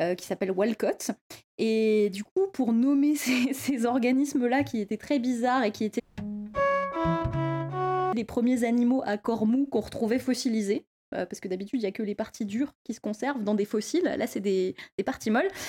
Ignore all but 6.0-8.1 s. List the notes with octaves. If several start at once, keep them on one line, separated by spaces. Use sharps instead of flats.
G#3
F#3 C#5
E4
E3
B2
C#3 E4
F#4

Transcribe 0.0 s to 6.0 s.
qui s'appelle Walcott. Et du coup, pour nommer ces, ces organismes-là qui étaient très bizarres et qui étaient